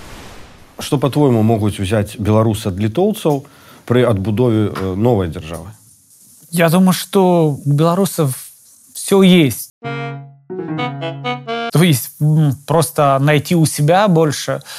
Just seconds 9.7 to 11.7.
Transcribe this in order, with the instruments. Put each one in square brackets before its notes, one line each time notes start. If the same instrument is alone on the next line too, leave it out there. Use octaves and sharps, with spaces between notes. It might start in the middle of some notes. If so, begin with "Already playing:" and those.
[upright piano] C#3 [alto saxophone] A#3
[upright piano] F#3
E3
D#3
[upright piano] C#3 [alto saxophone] B3
[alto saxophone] E3
B3
A#3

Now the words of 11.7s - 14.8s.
То есть просто найти у себя больше.